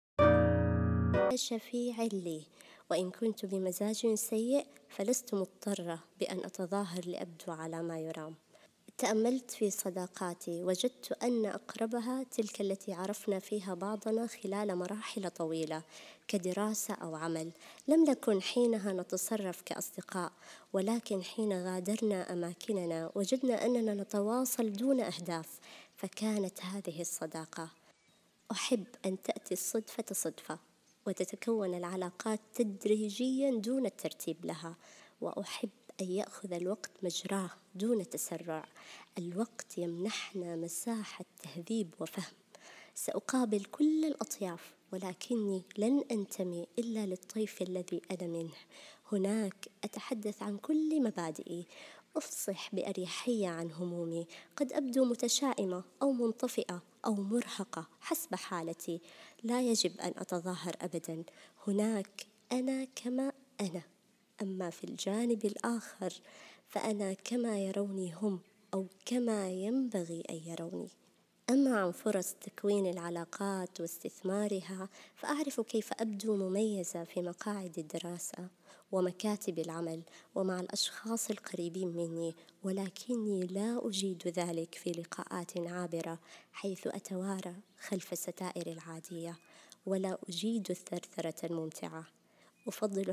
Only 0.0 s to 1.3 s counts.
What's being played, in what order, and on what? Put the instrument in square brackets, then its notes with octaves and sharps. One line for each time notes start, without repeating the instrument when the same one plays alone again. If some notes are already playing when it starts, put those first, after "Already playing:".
[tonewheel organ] F2 A#2 [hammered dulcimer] C#3 A#3 [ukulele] D#4 D5
[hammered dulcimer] D#5
[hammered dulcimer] F#3 G3 [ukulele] B4 D#5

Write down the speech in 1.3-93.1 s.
شفيع لي وإن كنت بمزاج سيء فلست مضطرة بأن أتظاهر لأبدو على ما يرام. تأملت في صداقاتي. وجدت أن أقربها تلك التي عرفنا فيها بعضنا خلال مراحل طويلة كدراسة أو عمل. لم نكن حينها نتصرف كأصدقاء ولكن حين غادرنا أماكننا وجدنا أننا نتواصل دون أهداف فكانت هذه الصداقة. أحب أن تأتي الصدفة صدفة وتتكون العلاقات تدريجيا دون الترتيب لها. وأحب أن يأخذ الوقت مجراه دون تسرع. الوقت يمنحنا مساحة تهذيب وفهم. سأقابل كل الأطياف ولكني لن أنتمي إلا للطيف الذي أنا منه. هناك أتحدث عن كل مبادئي. أفصح بأريحية عن همومي. قد أبدو متشائمة أو منطفئة أو مرهقة حسب حالتي. لا يجب أن أتظاهر أبدا. هناك أنا كما أنا. أما في الجانب الآخر فأنا كما يروني هم أو كما ينبغي أن يروني. أما عن فرص تكوين العلاقات واستثمارها فأعرف كيف أبدو مميزة في مقاعد الدراسة ومكاتب العمل ومع الأشخاص القريبين مني ولكني لا أجيد ذلك في لقاءات عابرة حيث أتوارى خلف الستائر العادية ولا أجيد الثرثرة الممتعة. أفضل